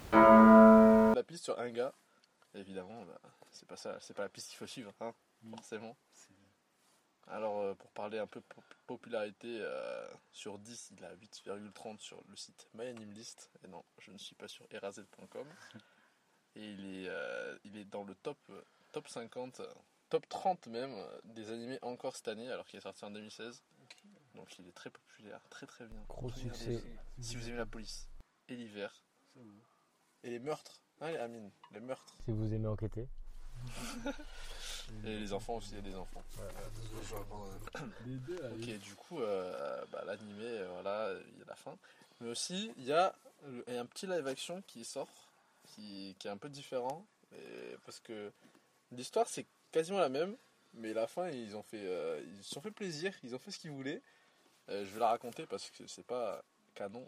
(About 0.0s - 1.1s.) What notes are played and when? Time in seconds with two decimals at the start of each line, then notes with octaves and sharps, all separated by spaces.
0.13 A2 E4 A#4 C#6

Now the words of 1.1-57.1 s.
la piste sur un gars. Évidemment, bah, c'est pas ça, c'est pas la piste qu'il faut suivre, hein, Mhm. forcément. C'est- Alors, euh, pour parler un peu pop- popularité, euh, sur 10, il a 8,30 sur le site MyAnimeList. Et non, je ne suis pas sur erazel.com. Et il est, euh, il est dans le top, top 50, euh, top 30 même, des animés encore cette année, alors qu'il est sorti en 2016. Donc il est très populaire, très très bien. Gros succès. Si vous aimez la police, et l'hiver, et les meurtres, hein, les Amine, les meurtres. Si vous aimez enquêter. Et les enfants aussi, il y a des enfants. Les deux, Ok, du coup, euh, bah, l'animé, euh, voilà, il y a la fin. Mais aussi, il y a le- il y a un petit live action qui sort, qui, qui est un peu différent. Et parce que l'histoire, c'est quasiment la même, mais la fin, ils ont fait, euh, ils se sont fait plaisir, ils ont fait ce qu'ils voulaient. Euh, je vais la raconter parce que c'est pas canon,